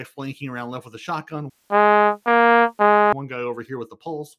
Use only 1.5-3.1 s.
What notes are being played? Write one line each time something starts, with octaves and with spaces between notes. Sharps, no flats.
G#3
A#3
G#3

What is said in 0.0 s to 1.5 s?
flanking around left with a shotgun,